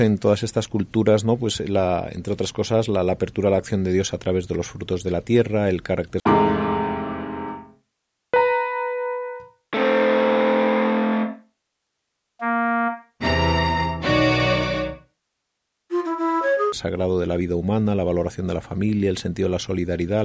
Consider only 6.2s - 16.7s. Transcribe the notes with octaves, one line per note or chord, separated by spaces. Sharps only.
F1 E2 G#2 C3 G#3 D6
B4 A#5
A3 C4
A#3
E2 C3 E3 A#5
B1 D#3 F#4 C#5 D5 D6
F4
E4
E4
C#5
G#4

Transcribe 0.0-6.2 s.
en todas estas culturas, ¿no? Pues la, entre otras cosas, la, apertura a la acción de Dios a través de los frutos de la tierra, el carácter